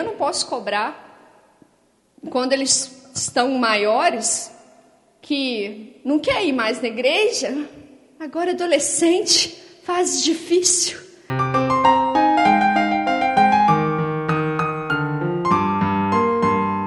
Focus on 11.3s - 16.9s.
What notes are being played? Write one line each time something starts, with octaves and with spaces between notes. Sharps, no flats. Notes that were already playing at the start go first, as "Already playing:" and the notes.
Already playing: C3
D6
C4 D6
C6
C4 A#5
D#4 G#5
F5
G#3 G5
G5
D#4 F5
G5
C4 F5
G5
G#3 G5
G#5
D#3 D6
D#3
D#3 D#6
D#3 D#6
D3 F6
F3
C6
G2 D6
G2
A#3 C6
G2 C6